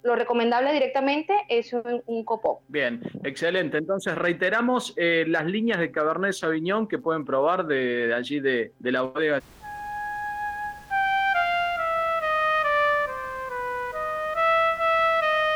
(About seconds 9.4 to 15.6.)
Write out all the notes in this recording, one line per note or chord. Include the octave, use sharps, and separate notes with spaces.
G#5
G5
F5
E5
D#5
D5
C5
B4
D#5
E5
E5
D#5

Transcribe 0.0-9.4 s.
lo recomendable directamente es un, un copón. Bien, excelente. Entonces reiteramos eh, las líneas de Cabernet Sauvignon que pueden probar de, allí de, de la bodega